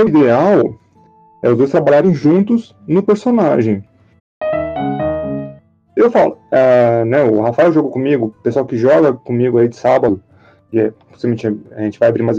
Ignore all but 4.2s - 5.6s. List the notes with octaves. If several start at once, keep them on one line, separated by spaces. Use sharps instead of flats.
D#5
D#2 E5
C#3 G#3 F#5
D#2 D#5
C#3 G#3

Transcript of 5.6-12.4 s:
Eu falo, uh, né, o Rafael jogou comigo, o pessoal que joga comigo aí de sábado, e é, possivelmente a gente vai abrir umas